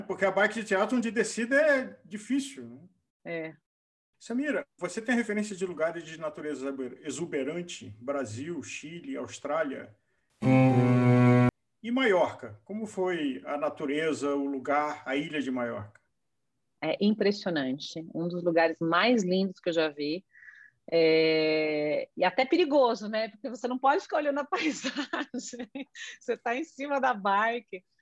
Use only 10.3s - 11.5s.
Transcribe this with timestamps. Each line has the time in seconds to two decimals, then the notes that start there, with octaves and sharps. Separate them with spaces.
10.43 C3
10.74 B2